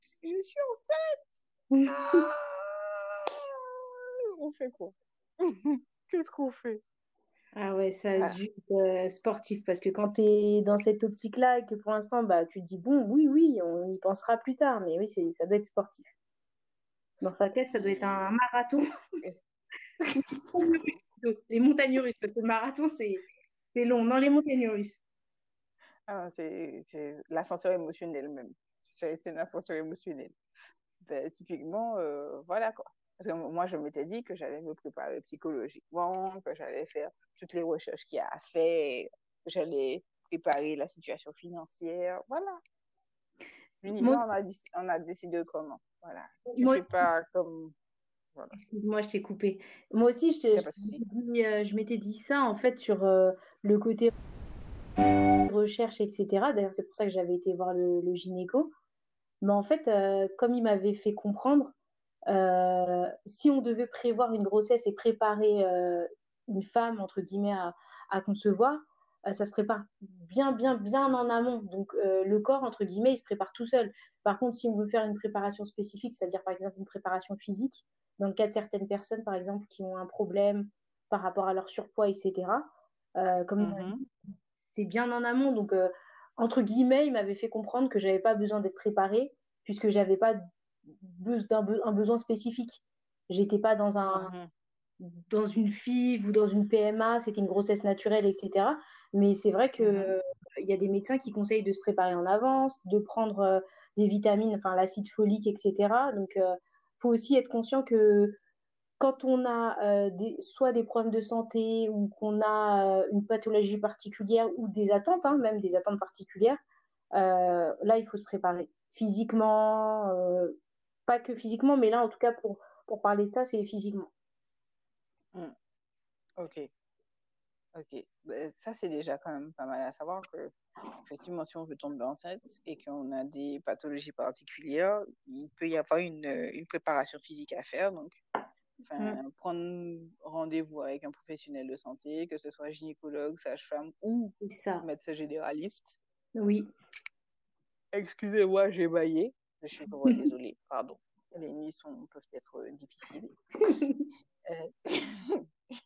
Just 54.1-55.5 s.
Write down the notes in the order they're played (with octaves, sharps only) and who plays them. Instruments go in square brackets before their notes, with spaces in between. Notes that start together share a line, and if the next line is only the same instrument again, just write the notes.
[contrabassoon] G2 [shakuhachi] F#5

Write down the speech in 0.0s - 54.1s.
Je suis enceinte? Ah! On fait quoi? Qu'est-ce qu'on fait? Ah ouais, ça juste euh, sportif parce que quand tu es dans cette optique-là et que pour l'instant, bah, tu te dis bon, oui, oui, on y pensera plus tard, mais oui, ça doit être sportif. Dans sa tête, ça doit être un marathon. les montagnes russes, parce que le marathon, c'est c'est long, dans les montagnes russes. Ah, c'est l'ascenseur émotionnel même. C'est une ascenseur émotionnel. Ben, typiquement, euh, voilà quoi. Parce que moi, je m'étais dit que j'allais me préparer psychologiquement, que j'allais faire toutes les recherches qu'il y a à faire, que j'allais préparer la situation financière. Voilà. L'univers, on, a, on a décidé autrement. Voilà. Tu ne fais pas comme. Voilà. Moi, je t'ai coupé. Moi aussi, je, je, euh, je m'étais dit ça, en fait, sur euh, le côté